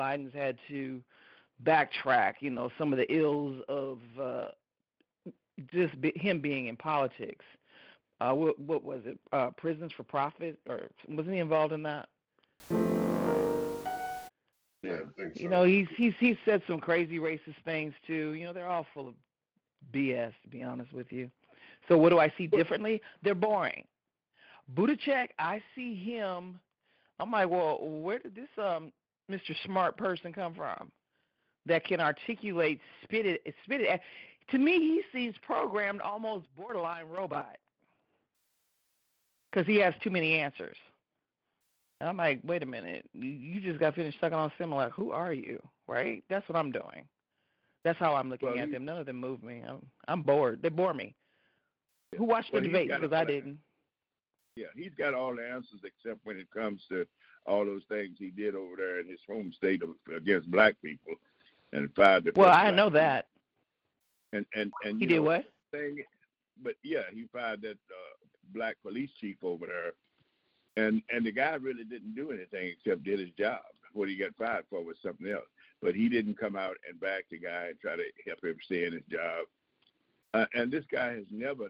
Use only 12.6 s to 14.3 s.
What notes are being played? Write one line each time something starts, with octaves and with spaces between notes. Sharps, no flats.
G1 F3 A3 C4
A#4
F#5